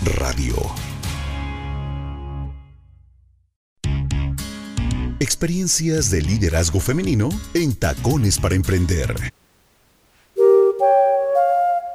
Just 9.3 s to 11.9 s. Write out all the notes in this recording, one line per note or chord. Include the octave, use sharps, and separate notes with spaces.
G4 A#4
C#5 G5
F5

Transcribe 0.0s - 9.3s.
Radio. Experiencias de liderazgo femenino en Tacones para emprender